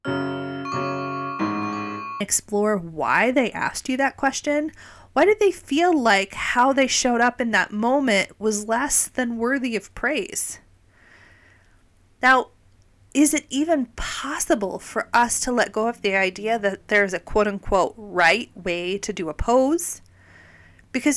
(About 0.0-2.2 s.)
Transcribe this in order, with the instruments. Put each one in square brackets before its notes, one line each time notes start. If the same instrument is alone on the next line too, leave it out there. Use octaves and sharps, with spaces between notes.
[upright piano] F#2 C#3 F#3 C#4 [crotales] F6
[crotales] C#6
[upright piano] F#2 C#3 F#3 C#4 [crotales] D6
[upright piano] A1 G#2 G#3 [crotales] C#6
[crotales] C#6
D6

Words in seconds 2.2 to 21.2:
explore why they asked you that question? Why did they feel like how they showed up in that moment was less than worthy of praise? Now, is it even possible for us to let go of the idea that there's a quote unquote right way to do a pose? Because